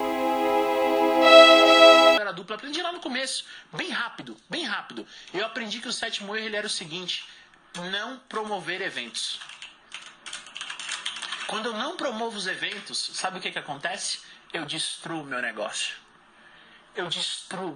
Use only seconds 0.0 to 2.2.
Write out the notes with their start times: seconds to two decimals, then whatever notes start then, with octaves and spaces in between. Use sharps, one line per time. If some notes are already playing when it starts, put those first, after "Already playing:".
Already playing: C4 E4 G#4
1.23 E5
1.66 E5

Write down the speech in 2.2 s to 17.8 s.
era duplo, eu aprendi lá no começo, bem rápido, bem rápido. Eu aprendi que o sétimo erro ele era o seguinte: não promover eventos. Quando eu não promovo os eventos, sabe o que, que acontece? Eu destruo meu negócio. Eu destruo